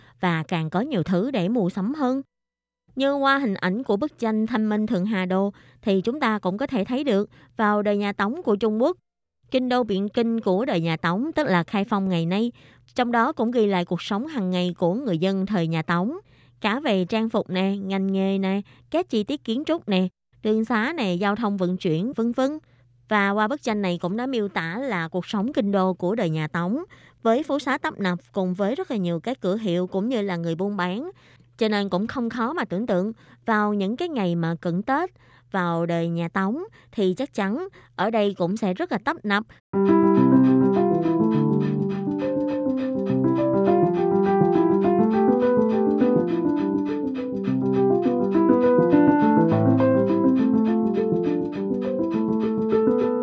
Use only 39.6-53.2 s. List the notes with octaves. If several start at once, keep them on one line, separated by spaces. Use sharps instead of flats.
G3
E4
G3
C3
C4
G4
G3
F4
E3
E4
A3
D3
G3
G4
G3
G4
D4
C5
D4
C5
C4
C5
G3
C3
E4
D5
G3
F4
F3
G4
G3
G4
F3
E4
G3
F4
A3
G4
B3
B4
A3
G4
D4
B3
F3
E4
D4
G3
D4
A4
C4
B4
G3
C3
G3
G4
F4
B3
G3
E4
B3
B4
F3
D4
D4
A3
E3
A2
C4
C5
G3
E4
C4
A3
A3
F4
G3
A4
F3
D4
D4
G3
B3
C5
E4
A3
A3
A4
A3
A4
B3
A4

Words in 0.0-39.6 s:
và càng có nhiều thứ để mua sắm hơn. Như qua hình ảnh của bức tranh Thanh Minh Thượng Hà Đô thì chúng ta cũng có thể thấy được vào đời nhà Tống của Trung Quốc. Kinh đô biện kinh của đời nhà Tống tức là khai phong ngày nay, trong đó cũng ghi lại cuộc sống hàng ngày của người dân thời nhà Tống. Cả về trang phục nè, ngành nghề nè, các chi tiết kiến trúc nè, đường xá nè, giao thông vận chuyển, vân vân. Và qua bức tranh này cũng đã miêu tả là cuộc sống kinh đô của đời nhà Tống với phố xá tấp nập cùng với rất là nhiều các cửa hiệu cũng như là người buôn bán. Cho nên cũng không khó mà tưởng tượng vào những cái ngày mà cận Tết vào đời nhà Tống thì chắc chắn ở đây cũng sẽ rất là tấp nập,